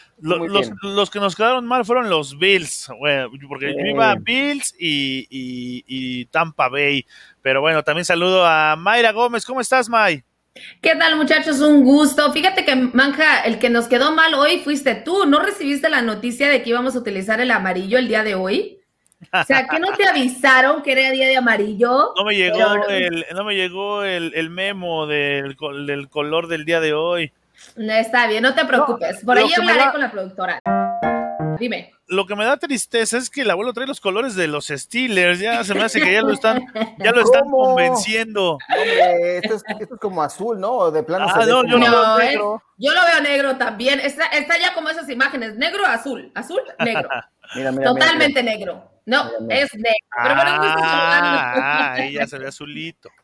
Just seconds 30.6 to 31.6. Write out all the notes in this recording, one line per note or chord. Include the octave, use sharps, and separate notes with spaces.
G3 F5
A#3 F4 D#5 G5
D#3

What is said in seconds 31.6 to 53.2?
Dime lo que me da tristeza es que el abuelo trae los colores de los Steelers. Ya se me hace que ya lo están, ya lo están convenciendo. Hombre, esto es, como azul, ¿no? De plano. Ah, no, yo, lo veo negro. yo lo veo negro también. Está, está ya como esas imágenes, negro, azul, azul, negro. mira, mira, Totalmente negro. No, es negro. Pero bueno, ah, ahí ya se ve azulito.